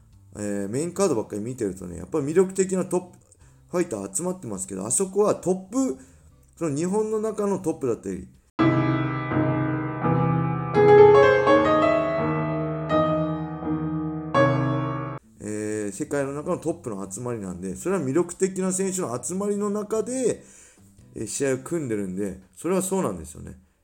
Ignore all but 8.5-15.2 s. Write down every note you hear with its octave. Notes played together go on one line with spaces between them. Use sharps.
C#2 C3 D#3 E4
C#2 C3 D#3
E2 C3 E3
E2 C3 E3 G#4
G#4
A4
C#5
C5
D#2 D#3 C#5
D#5
E5
D#2 D#3
E2 D#3 D#5
E2 D#3
C2 C3 D#3 C#5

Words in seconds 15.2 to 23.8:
えー、世界の中のトップの集まりなんで、それは魅力的な選手の集まりの中で、えー、試合を組んでるんで、それはそうなんですよね。